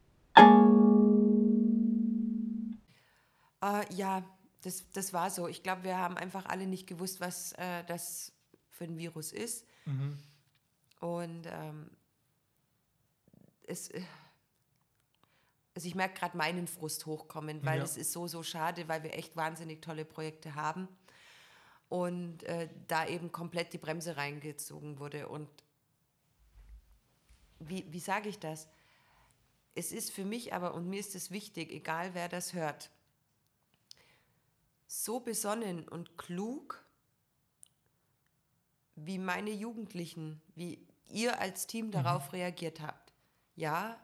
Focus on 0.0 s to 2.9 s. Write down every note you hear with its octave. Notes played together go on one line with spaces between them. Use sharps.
G#3 A#3 G#4 C#5 G#5 A5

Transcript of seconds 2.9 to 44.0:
Äh, ja, das, das war so. Ich glaube, wir haben einfach alle nicht gewusst, was äh, das für ein Virus ist. Mhm. Und ähm, es, äh, also ich merke gerade meinen Frust hochkommen, weil ja. es ist so, so schade, weil wir echt wahnsinnig tolle Projekte haben. Und äh, da eben komplett die Bremse reingezogen wurde. Und wie, wie sage ich das? Es ist für mich aber, und mir ist es wichtig, egal wer das hört, so besonnen und klug, wie meine Jugendlichen, wie ihr als Team darauf mhm. reagiert habt. Ja,